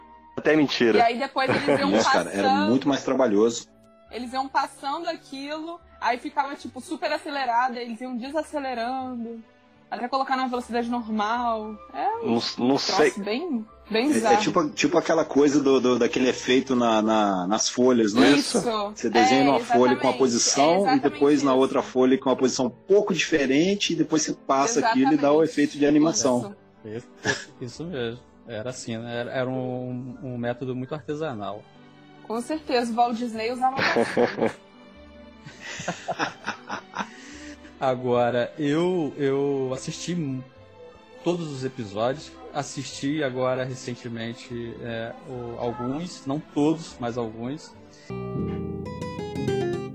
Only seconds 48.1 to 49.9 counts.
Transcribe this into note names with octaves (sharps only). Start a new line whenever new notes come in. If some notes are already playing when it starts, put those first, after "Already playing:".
Already playing: B1 B2 G4
F2 D#3 G#3
B4
B4
G#4
C3 D#3 G#3 C4 G#4
G4
F4
G4